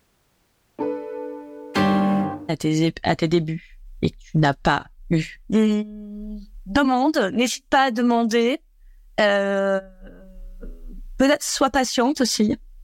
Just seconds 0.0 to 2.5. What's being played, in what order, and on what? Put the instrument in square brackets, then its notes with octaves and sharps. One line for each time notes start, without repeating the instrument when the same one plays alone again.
[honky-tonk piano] D4 A4 B4
[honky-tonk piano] G1 D#2 E7 [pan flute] G3 [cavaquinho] G4 C5 C#5